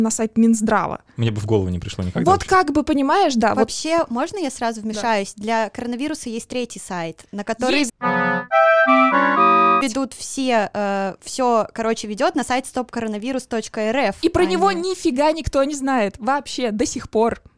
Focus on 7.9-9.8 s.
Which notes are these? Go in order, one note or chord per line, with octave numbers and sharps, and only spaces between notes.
C#3 F3 F#3 B3
E5 G5
C4 E5 D6
G3 C#4 D4 F4 B4 C#5
F#3 A#3 E4 G4 D#6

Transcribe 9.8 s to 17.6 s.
ведут все, э, все, короче, ведет на сайт stopcoronavirus.rf. И про а него не... нифига никто не знает вообще до сих пор.